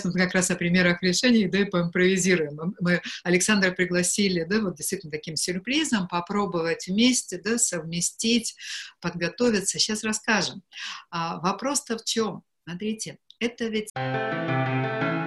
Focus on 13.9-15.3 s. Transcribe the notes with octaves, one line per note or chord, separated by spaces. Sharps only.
C3 C4
A3
E3
C3
C3
A3
E3 C#4